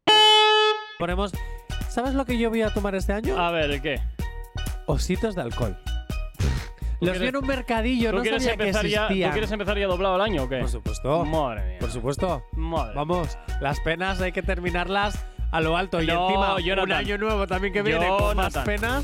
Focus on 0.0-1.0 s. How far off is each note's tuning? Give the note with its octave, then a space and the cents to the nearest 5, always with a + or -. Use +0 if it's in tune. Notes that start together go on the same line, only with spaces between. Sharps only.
A4 -45